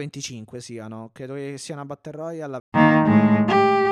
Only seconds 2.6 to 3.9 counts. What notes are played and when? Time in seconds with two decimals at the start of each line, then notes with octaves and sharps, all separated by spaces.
2.74 D#3 A#3
3.05 A2 G#3
3.48 G4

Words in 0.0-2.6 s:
25 siano. Credo che sia una Battle Royale a